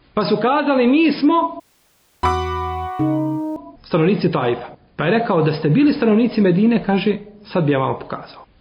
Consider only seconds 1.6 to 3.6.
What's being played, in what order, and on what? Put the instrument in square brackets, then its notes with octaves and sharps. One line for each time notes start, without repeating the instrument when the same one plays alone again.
[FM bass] E2 [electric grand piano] F#4 F#5 [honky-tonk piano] B5 D6
[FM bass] C#3 [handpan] D#4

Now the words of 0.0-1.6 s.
Pa su kazali, mi smo